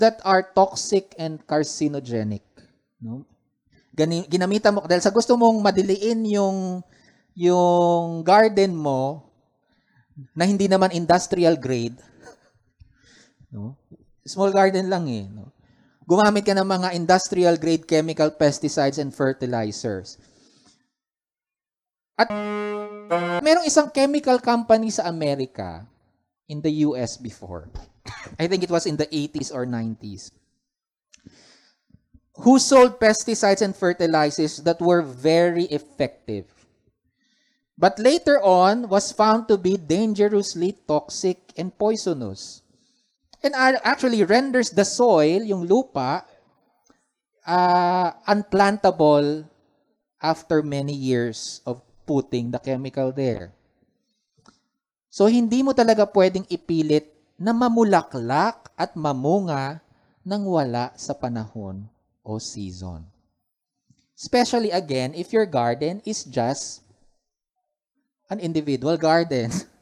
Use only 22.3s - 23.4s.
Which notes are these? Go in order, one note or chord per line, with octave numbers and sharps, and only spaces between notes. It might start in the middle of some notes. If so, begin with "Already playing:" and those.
Already playing: G#3
F3